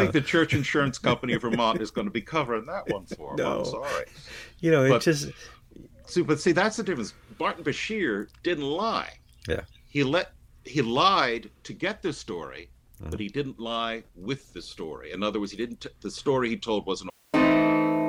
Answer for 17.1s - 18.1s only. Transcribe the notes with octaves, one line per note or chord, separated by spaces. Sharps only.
E3 A3 C4 D#4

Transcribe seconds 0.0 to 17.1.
think the Church Insurance Company of Vermont is going to be covering that one for him. No. I'm sorry. You know, it but just See, but see, that's the difference. Barton Bashir didn't lie. Yeah. He let he lied to get this story, but mm-hmm. he didn't lie with the story. In other words, he didn't. T- the story he told wasn't